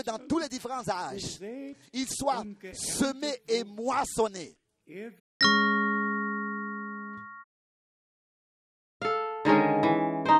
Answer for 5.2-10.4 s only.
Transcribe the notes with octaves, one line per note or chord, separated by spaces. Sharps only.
G#3 C#4 C#6 F6 A#6
A4 F5
D3 D#3 G#3 C#4
E3
D#4 C5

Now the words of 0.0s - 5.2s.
dans tous les différents âges, il soit semé et moissonné.